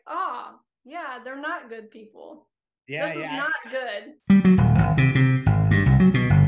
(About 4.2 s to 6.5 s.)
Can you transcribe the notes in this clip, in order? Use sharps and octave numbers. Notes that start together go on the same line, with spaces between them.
G3
F#3
D#1
G#1
C3
C3
G#1
G2
C2
F#3
B2
G1